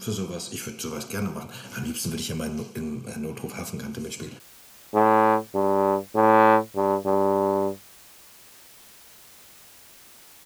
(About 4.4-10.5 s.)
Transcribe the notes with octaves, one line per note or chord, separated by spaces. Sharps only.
A2
G2
A2
G2
G2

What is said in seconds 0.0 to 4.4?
für sowas. Ich würde sowas gerne machen. Am liebsten würde ich ja mal in, in Notruf Hafenkante mitspielen.